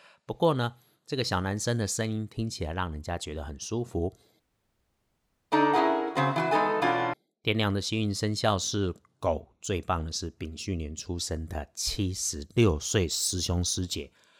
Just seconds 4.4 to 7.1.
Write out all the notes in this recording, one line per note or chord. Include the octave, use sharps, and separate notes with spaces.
D3 D4 D#4 A4 D#5
C#4 E4 F4 G#4 A#4 F#5
C#3 C4 F#4
E3 F4 F#4
G#3 B3 D#4 A4 G#5
B2 E3 C#4 D4 F4 F#4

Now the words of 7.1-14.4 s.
点亮的幸运生肖是狗，最棒的是丙戌年出生的七十六岁师兄师姐。